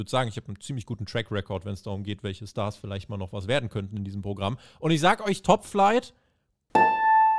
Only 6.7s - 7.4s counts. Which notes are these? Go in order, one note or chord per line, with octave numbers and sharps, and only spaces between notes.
A5